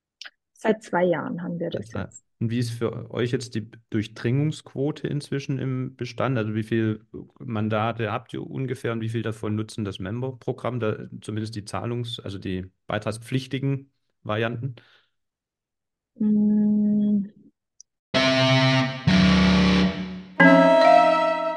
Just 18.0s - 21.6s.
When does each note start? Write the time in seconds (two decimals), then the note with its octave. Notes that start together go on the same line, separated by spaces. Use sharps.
18.15 C4 E5
19.08 F#3 D4
20.40 F3 C4 C#4 D#4 E5
20.81 D#5 F5